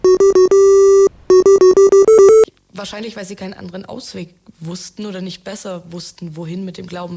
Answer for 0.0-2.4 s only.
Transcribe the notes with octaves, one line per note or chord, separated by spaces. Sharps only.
F#4
G4
F#4
G4
F#4
G4
F#4
G4
G4
A4
G4
A4